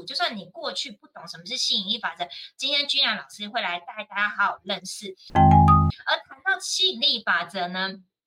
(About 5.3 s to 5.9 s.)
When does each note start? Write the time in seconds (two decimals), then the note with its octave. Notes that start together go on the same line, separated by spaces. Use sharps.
5.35 F2 D#3 G#3 C4 G5
5.51 G#5
5.68 D#6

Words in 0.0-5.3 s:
就算你过去不懂什么是吸引力法则，今天君然老师会来带大家好好认识。